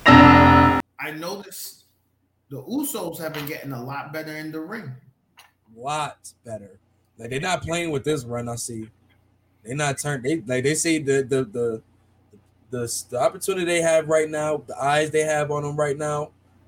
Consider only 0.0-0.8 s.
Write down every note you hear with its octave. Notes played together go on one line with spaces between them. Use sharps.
F1 D4 E6 A#6 F7